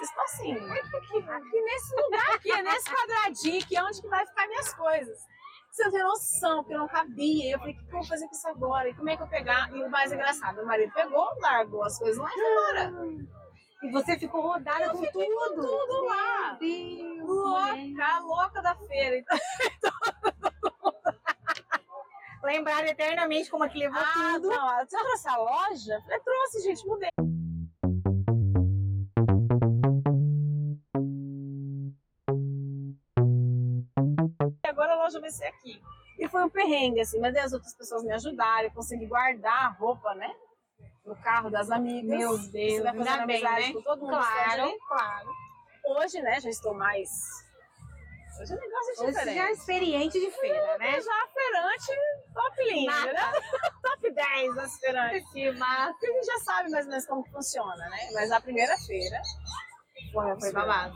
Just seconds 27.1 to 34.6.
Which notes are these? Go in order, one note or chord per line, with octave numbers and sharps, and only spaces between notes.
E2
F#2
G2
A#2
G2
F#2
G2
A#2
G2
A#2
B2
A#2
B2
C#3
D3
C#3
D3
C#3
C#3
B2
C#3
D3
E3
D3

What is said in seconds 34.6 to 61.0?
Agora a loja vai ser aqui. E foi um perrengue, assim, mas as outras pessoas me ajudaram, eu consegui guardar a roupa, né? No carro das amigas. Meu Deus, Você vai fazer bem, né? com todo mundo. Claro, claro. Hoje, né, já estou mais. Hoje o negócio é Hoje diferente. já é experiente de feira, né? Já a feirante top linha, Nada. né? top 10 das feirantes. Que massa. Porque a gente já sabe mais ou menos como funciona, né? Mas a primeira feira foi, Foi babado.